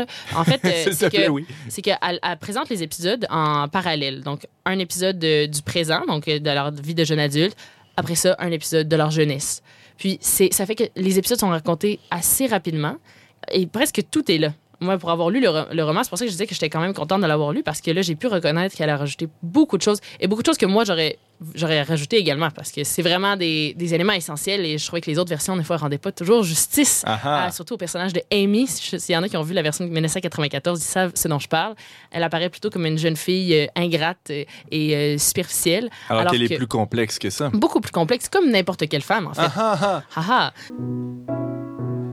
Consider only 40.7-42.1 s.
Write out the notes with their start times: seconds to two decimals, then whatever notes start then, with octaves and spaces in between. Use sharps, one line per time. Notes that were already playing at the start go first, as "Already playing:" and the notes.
Already playing: B3 D#4
40.78 B2
41.28 B2 C#4 E4
41.79 B2